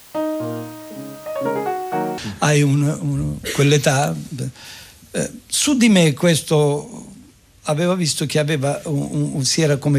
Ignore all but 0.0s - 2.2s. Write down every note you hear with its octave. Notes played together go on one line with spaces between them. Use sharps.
D#4
A#2 A#3
C#3 G#3
D#5
C#5
C#3 G#3 A#4
G#4
F#4
D#3 F#3 A#3 F#4